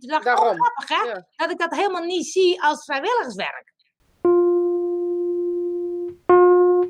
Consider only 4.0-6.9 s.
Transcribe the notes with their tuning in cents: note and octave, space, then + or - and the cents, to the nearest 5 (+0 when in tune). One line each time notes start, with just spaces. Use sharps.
F4 +5
F4 +40